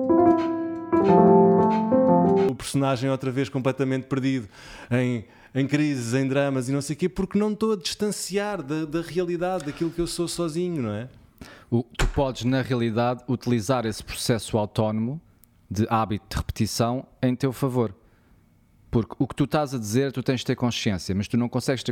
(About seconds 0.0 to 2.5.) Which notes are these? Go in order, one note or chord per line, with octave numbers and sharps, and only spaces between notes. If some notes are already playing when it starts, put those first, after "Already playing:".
Already playing: C4
E4
F4
E4
E4
G3
F3
A3
G3
A3
C4
F3
G3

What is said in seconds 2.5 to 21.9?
o personagem outra vez completamente perdido em, em crises, em dramas e não sei o quê, porque não estou a distanciar da, da realidade, daquilo que eu sou sozinho, não é? O- tu podes, na realidade, utilizar esse processo autónomo de hábito de repetição em teu favor. Porque o que tu estás a dizer, tu tens de ter consciência, mas tu não consegues ter